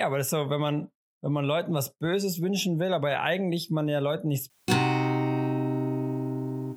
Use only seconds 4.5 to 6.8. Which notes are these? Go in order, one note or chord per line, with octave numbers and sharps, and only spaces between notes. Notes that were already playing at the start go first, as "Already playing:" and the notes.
C3 D#4 F#4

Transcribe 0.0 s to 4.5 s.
aber das ist so, wenn man, wenn man Leuten was Böses wünschen will, aber eigentlich man ja Leuten nichts